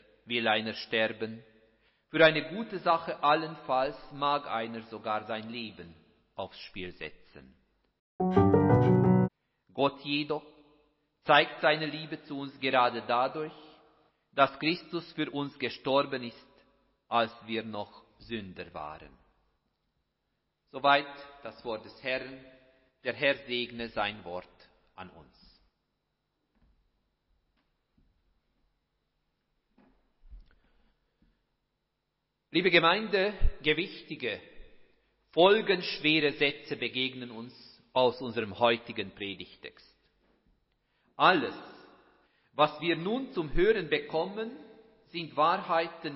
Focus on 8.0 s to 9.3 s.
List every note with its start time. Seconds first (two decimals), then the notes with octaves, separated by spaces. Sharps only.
8.20 F#3 F#4
8.36 G2 G4
8.53 D3 A#4
8.69 B2 B4
8.87 F#3
9.04 F#3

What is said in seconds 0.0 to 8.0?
will einer sterben, für eine gute Sache allenfalls mag einer sogar sein Leben aufs Spiel setzen.